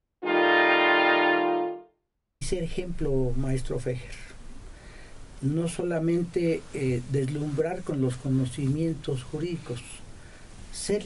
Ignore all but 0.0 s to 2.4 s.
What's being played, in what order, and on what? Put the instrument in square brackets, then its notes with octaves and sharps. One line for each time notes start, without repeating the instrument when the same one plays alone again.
[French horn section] D#3 G3 A3 D#4 F4